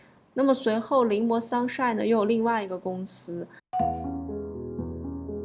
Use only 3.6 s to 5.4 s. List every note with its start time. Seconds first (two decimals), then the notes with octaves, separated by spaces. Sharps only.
3.73 F#5
3.79 E2 F5
4.04 C#4
4.28 G#3
4.53 B2
4.78 E2
5.04 C#4
5.28 G#3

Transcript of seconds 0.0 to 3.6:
那么随后，临摹 Sunshine 呢又有另外一个公司